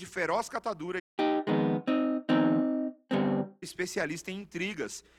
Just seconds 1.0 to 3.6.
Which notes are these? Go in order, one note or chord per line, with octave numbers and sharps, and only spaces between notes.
D#4 G4
F2 D#3 G#3 B3
C4 D#4
F2 D#3 B3 C4 D#4
G2 D3 G3 B3 C4